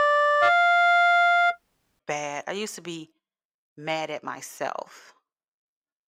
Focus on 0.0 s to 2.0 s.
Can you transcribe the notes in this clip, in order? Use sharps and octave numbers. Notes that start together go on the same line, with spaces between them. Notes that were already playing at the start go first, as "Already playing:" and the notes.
Already playing: D5
F5